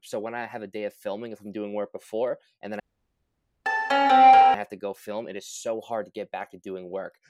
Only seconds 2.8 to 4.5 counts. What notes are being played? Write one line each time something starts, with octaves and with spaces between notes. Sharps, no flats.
A5
C#4
C4
A#3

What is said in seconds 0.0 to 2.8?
So when I have a day of filming, if I'm doing work before and then